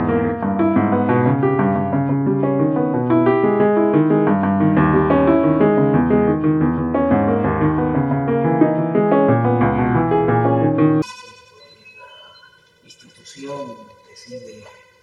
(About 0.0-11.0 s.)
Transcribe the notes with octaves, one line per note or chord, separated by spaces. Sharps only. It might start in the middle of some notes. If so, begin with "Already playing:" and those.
Already playing: E2 G#2
A#3
A#3
G2
E4
G#2
B3
B2
C#3
G4
G2
G2
C#3
C#3
G3
C#4
D#3
B3
B2
E4
G4
G#3
G#3
E4
D#3
G#3
G2
G2
D#3
D#2
G3
C#4
E4
D#3
G#3
C#3
E2
G#3
D#3
D#3
E2
E2
C#4
G#2
A#3
D#2
D#3
B3
C#3
C#3
A#3
E3
D#4
E3
G#3
C#4
A#2
B3
C#2
B2
E3
G#4
A#2
C#4
D#3
D#3